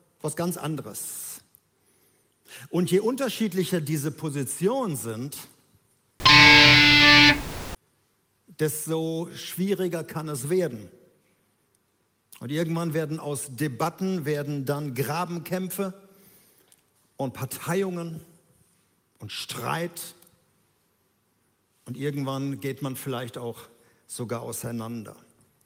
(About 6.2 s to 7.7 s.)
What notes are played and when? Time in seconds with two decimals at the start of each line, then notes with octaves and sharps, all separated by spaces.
6.26 D4 C6